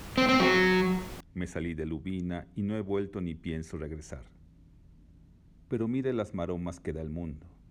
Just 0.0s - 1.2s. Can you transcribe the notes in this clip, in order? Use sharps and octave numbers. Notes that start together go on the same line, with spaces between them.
C4
C4
F#3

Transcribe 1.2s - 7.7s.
Me salí de Lubina y no he vuelto ni pienso regresar. Pero mire las maromas que da el mundo.